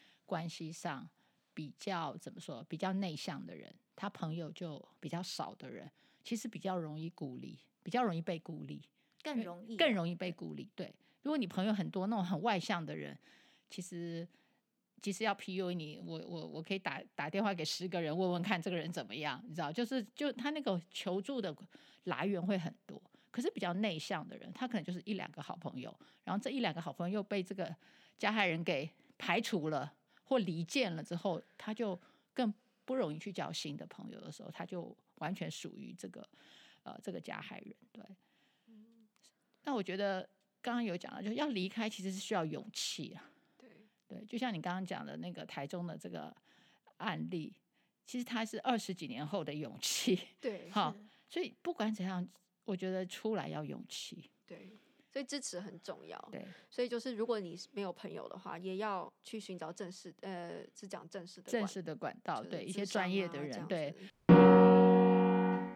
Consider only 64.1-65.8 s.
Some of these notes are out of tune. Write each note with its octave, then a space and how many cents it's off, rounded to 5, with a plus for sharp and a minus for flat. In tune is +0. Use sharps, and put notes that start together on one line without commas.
F#3 +0 A#3 +25 C#4 +5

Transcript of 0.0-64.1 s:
关系上比较怎么说，比较内向的人。他朋友就比较少的人，其实比较容易孤立，比较容易被孤立，更容易更容易被孤立。对，如果你朋友很多，那种很外向的人，其实 其实要 PUA 你，我我我可以打打电话给十个人问问看这个人怎么样，你知道，就是就他那个求助的 来源会很多。可是比较内向的人，他可能就是一两个好朋友，然后这一两个好朋友又被这个加害人给排除了或离间了之后，他就更。不容易去交新的朋友的时候，他就完全属于这个呃这个加害人。对，那我觉得刚刚有讲到，就是要离开其实是需要勇气啊。对对，就像你刚刚讲的那个台中的这个案例，其实他是二十几年后的勇气。对， 好，所以不管怎样，我觉得出来要勇气。对。所以支持很重要。对，所以就是如果你没有朋友的话，也要去寻找正式，呃，是讲正式的正式的管道，对一些专业的人，对